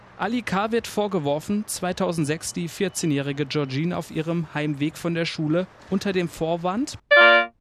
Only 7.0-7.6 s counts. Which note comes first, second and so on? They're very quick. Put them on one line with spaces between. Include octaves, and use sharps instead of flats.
D5 F4 A#3